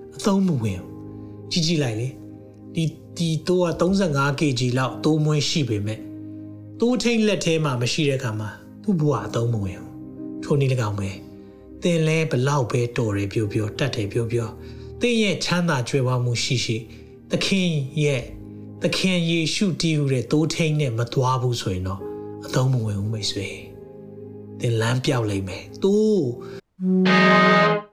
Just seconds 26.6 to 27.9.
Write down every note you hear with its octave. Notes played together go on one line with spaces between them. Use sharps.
F#3
E2 G#3 D#4